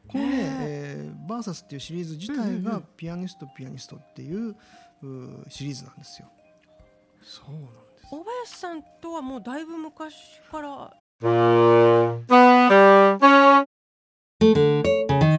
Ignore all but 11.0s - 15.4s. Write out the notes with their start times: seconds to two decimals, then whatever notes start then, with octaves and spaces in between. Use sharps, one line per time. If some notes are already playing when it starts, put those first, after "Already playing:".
11.23 A#2
12.31 B3
12.69 G3
13.22 C#4
14.41 A3
14.55 D3
14.84 C#5
15.09 C#3
15.21 D#3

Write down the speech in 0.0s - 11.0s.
このね、えー、バーサスっていうシリーズ自体がピアニストピアニストっていううシリーズなんですよ。そうなんです。大林さんとはもうだいぶ昔から。